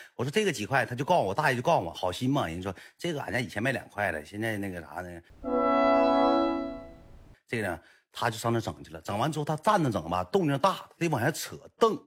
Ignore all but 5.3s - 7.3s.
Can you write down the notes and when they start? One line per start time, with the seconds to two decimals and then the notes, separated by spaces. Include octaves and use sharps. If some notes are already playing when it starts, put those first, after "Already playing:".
5.45 B3 C#4 E4 E5